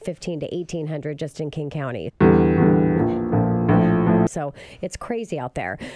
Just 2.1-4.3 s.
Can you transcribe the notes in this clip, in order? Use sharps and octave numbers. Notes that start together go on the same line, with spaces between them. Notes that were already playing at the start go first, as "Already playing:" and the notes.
E2 D3 G3
E2 D3 G3
A#1 A#2 F3
A#1 A#2 F3
A#1 A2 F3
A2 F3